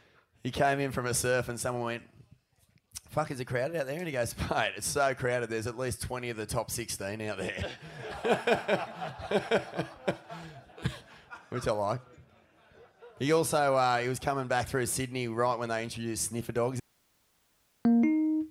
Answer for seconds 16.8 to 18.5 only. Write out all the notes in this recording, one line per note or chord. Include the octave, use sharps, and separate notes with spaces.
A#3
D#4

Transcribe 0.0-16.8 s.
he came in from a surf and someone went, "Fuck, is it crowded out there?" And he goes, "Mate, it's so crowded. There's at least twenty of the top sixteen out there," which I like. He also uh, he was coming back through Sydney right when they introduced sniffer dogs